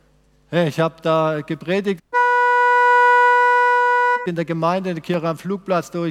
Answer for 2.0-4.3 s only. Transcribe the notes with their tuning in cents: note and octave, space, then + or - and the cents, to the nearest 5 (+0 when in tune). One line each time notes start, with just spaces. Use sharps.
B4 -15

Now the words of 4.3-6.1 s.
in der Gemeinde, in der Kirche am Flugplatz durch,